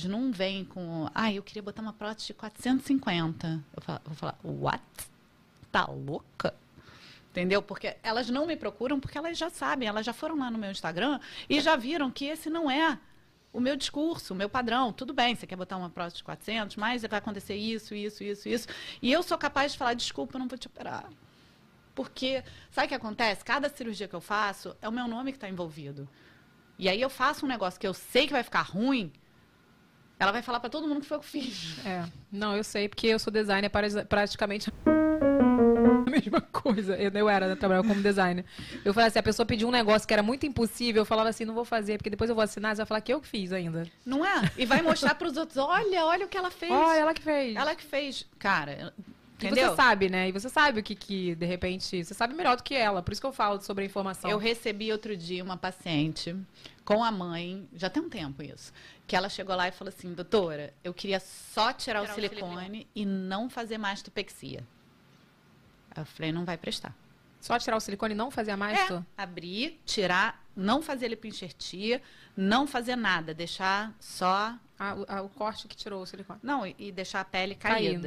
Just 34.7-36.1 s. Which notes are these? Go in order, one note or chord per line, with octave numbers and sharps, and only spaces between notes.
D#4
C#4
B3
A#3
A#3
B3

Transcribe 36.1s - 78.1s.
a mesma coisa. Eu, eu era, né, trabalhava como designer. Eu falei assim, a pessoa pediu um negócio que era muito impossível, eu falava assim, não vou fazer, porque depois eu vou assinar, você vai falar que eu que fiz ainda. Não é? E vai mostrar pros outros, olha, olha o que ela fez. Olha, ela que fez. Ela que fez. Cara, Entendeu? E você sabe, né? E você sabe o que, que, de repente, você sabe melhor do que ela. Por isso que eu falo sobre a informação. Eu recebi outro dia uma paciente com a mãe, já tem um tempo isso, que ela chegou lá e falou assim, doutora, eu queria só tirar, tirar o, silicone o, silicone e não fazer mastopexia. Eu falei, não vai prestar. Só tirar o silicone e não fazer a masto? É, abrir, tirar, não fazer lipoenxertia, não fazer nada, deixar só... Ah, o, ah, o corte que tirou o silicone. Não, e, e deixar a pele caída.